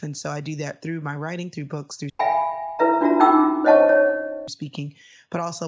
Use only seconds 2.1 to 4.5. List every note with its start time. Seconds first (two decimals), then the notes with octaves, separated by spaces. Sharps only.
2.19 E5 F5 G5 G#5 B5
2.79 E4 B4 E5 A#5
3.01 D4 F4 F#4 E5 A#5
3.20 C#4 D#4 F4 G5 D6 E6
3.64 C5 C#5 D#5 F#5 A5 C#6
3.89 C#5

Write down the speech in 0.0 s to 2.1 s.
And so I do that through my writing, through books, through